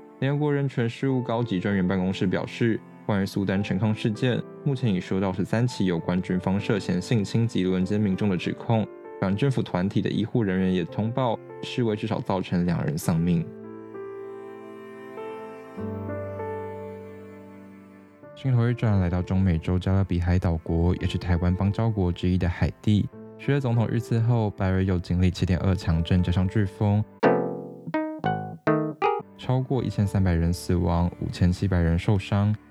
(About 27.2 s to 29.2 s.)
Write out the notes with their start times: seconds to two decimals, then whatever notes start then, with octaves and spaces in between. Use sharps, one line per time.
27.23 C3 F3 A3 B3 C#4 A#4
27.94 D#4
28.24 G#1 F#5
28.67 D#3 A3
29.02 G4 G#4 A#4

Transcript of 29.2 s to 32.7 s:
超过一千三百人死亡，五千七百人受伤。